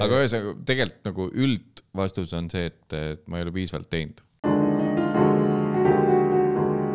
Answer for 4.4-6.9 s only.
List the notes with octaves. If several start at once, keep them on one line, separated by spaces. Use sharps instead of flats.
D#2 D3 F3 G#3 D4
D#4
D#4
F4
D#2 D3 F3 G#3 F#4
F#4
D#2 D3 F3 G#3 G4
F#4
F#4
D#2 D3 F3 G#3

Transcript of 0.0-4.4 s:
aga ühesõnaga tegelikult nagu üldvastus on see, et, et ma ei ole piisavalt teinud